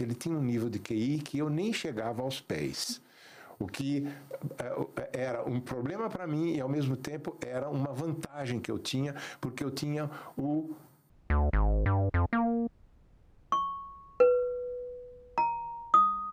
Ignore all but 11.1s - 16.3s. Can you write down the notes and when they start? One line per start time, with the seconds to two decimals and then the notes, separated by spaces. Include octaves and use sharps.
11.30 D2
11.53 G#1
11.86 G2
12.14 F2
12.33 A#3
13.52 C#6
14.20 B4
15.38 A#5
15.94 D#6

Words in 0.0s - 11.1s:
Ele tinha um nível de QI que eu nem chegava aos pés. O que eh, era um problema para mim e, ao mesmo tempo, era uma vantagem que eu tinha, porque eu tinha o